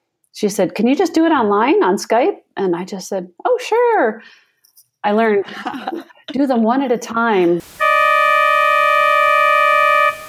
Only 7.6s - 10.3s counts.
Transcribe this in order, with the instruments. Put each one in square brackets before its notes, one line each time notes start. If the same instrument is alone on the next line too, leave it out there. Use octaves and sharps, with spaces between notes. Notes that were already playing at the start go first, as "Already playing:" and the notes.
[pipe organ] D5 D#5